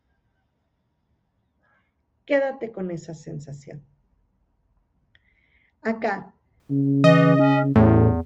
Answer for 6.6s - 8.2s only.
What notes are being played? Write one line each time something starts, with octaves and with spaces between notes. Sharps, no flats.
C#3
E3 D#5
C#4
A1 E2 A2